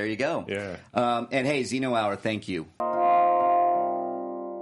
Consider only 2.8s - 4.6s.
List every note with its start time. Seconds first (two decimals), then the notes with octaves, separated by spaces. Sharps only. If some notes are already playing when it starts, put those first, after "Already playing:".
Already playing: A#2 D#4 C5 D#5 F5 G5
2.93 F4
3.04 C4
3.17 A#4
3.40 C3 F5
3.75 G3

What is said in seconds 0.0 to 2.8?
you go. Yeah. Um, and hey, Zeno Hour, thank you.